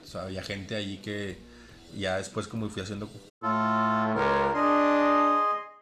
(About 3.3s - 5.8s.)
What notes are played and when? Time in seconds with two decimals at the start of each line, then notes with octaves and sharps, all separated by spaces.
3.43 A2 F4 A4
4.15 C#2 A#4
4.54 D4 G#4 D#5 C6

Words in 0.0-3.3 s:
O sea, había gente allí que ya después como fui haciendo